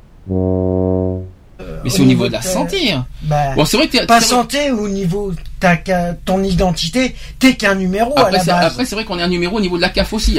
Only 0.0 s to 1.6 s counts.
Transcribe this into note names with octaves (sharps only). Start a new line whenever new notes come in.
F#2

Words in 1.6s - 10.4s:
Mais c'est au niveau de la santé. hein. Bah, Bon, c'est vrai que pas santé, au niveau ton identité, t'es qu'un numéro à Après, la c'est- base. après, c'est vrai qu'on est un numéro au niveau de la CAF aussi.